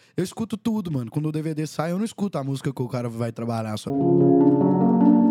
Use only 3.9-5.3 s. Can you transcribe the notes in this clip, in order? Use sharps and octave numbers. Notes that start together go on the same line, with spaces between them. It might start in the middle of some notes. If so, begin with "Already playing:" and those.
Already playing: C#3
F3
C#3
D4
F#3
A#3
D4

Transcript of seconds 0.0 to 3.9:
Eu escuto tudo, mano. Quando o DVD sai, eu não escuto a música que o cara vai trabalhar só.